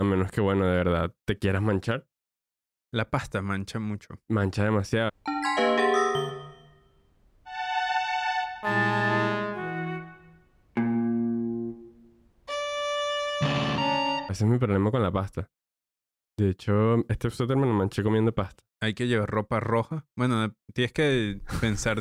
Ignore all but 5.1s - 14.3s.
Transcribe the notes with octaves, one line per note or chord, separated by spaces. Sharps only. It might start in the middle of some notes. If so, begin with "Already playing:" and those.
D4 A5
G#5 C6 G#6 B6
A#3 G4 B4 D#5 F5
G4 G#4 F#5 A6
D#6 E6 A#6
D3 G7
F#5 A5
A#2 G3 G#3 E4 A5
E3 F#4
A#2
D5
D2 C#4
C#4 D4 A#5